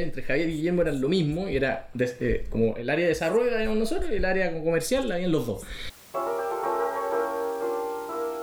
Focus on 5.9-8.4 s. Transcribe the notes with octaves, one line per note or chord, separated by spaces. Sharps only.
G3 C#4 F4 C#5 E5
A#4 D5
G4
F4 A4
A3 C#4 F4 G4 A#4
G4 A#4
A4 C#5
A#3 C#4 E4 G4 A#4
A#3 D4 F4
A#3 E4